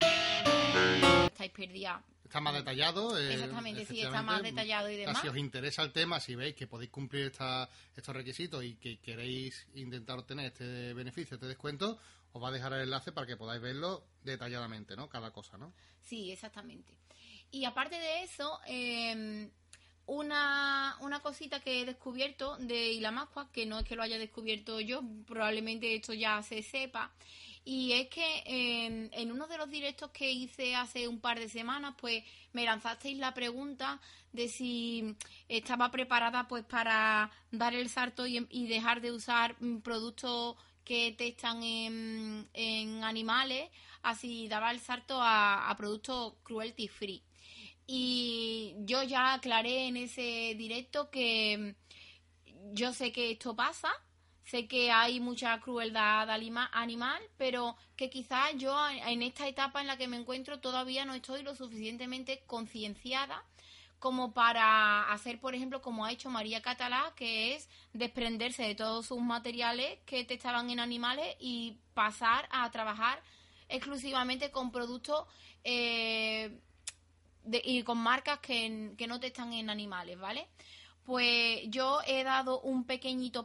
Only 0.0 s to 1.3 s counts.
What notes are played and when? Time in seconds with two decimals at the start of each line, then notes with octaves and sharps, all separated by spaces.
0.02 E3 G#3 E4 F5
0.46 B1 C#4 D4 A#4 D5
0.74 F#2
1.02 E2 F3 C#4 D#6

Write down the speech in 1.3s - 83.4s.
estáis perdidas. Está más detallado. eh, Exactamente, sí, está efectivamente. más detallado y O sea, demás. Si os interesa el tema, si veis que podéis cumplir esta- estos requisitos y que queréis intentar obtener este beneficio, este descuento, os va a dejar el enlace para que podáis verlo detalladamente, ¿no? Cada cosa, ¿no? Sí, exactamente. Y aparte de eso, eh, una, una cosita que he descubierto de Ilamascua, que no es que lo haya descubierto yo, probablemente esto ya se sepa, y es que eh, en uno de los directos que hice hace un par de semanas, pues me lanzasteis la pregunta de si estaba preparada pues para dar el salto y, y dejar de usar mm, productos que testan en, en animales, así daba el salto a, a productos cruelty free. Y yo ya aclaré en ese directo que yo sé que esto pasa, sé que hay mucha crueldad animal, pero que quizás yo en esta etapa en la que me encuentro todavía no estoy lo suficientemente concienciada como para hacer, por ejemplo, como ha hecho María Catalá, que es desprenderse de todos sus materiales que testaban en animales y pasar a trabajar exclusivamente con productos eh, y con marcas que, que no testan en animales, ¿vale? Pues yo he dado un pequeñito